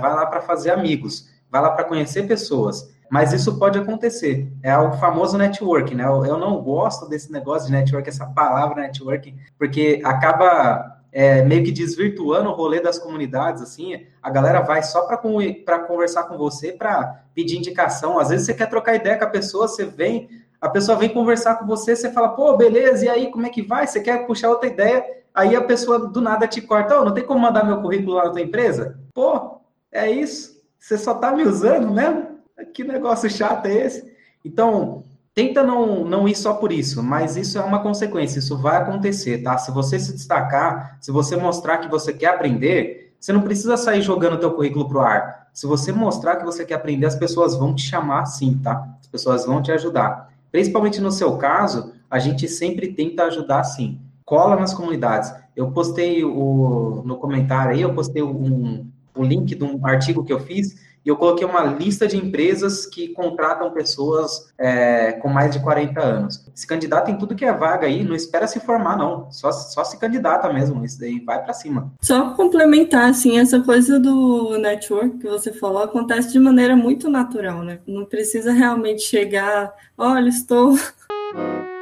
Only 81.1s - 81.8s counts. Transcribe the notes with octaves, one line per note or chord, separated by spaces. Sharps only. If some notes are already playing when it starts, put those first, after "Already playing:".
Already playing: G#4
G#2 F3 B3 D#4 F#4